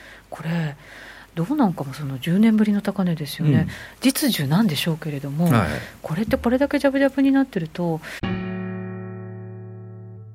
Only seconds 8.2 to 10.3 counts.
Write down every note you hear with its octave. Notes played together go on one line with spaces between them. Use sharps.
A2 F#3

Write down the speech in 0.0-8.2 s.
これ どうなんかもその10年ぶりの高値ですよね、うん、実需なんでしょうけれども、はい、これってこれだけジャブジャブになってると、